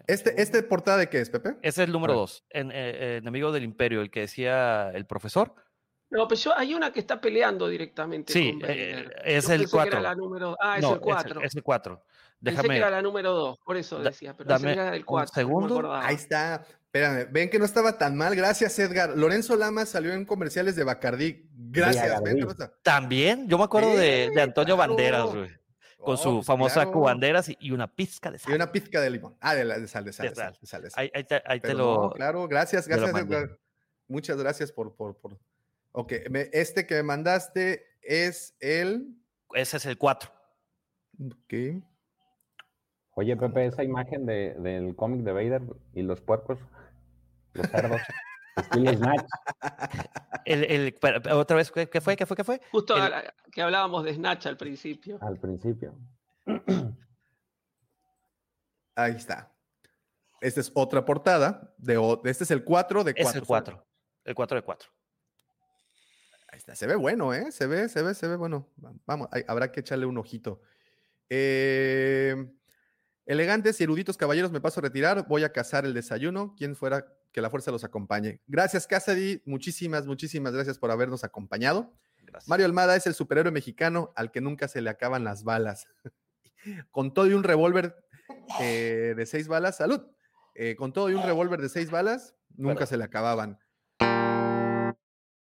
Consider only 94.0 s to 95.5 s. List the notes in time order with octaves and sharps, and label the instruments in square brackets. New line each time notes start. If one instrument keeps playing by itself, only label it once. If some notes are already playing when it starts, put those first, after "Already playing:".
[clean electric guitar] A#2 G3